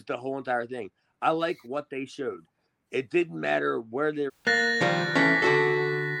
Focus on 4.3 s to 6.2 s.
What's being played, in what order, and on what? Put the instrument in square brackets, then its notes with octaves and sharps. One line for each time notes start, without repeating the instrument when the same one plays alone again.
[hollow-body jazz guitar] A#3 [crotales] F#6 A6 A#6
[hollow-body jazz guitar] D#3 F3 G3
[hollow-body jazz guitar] E3 A3 C#4 [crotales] B6
[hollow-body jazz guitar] D3 F#4 A4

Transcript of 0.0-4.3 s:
the whole entire thing. I like what they showed. It didn't matter where they